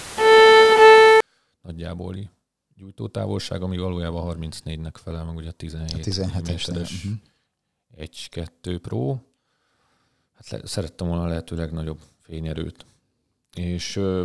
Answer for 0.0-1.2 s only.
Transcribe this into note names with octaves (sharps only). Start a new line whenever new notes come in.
A4
A4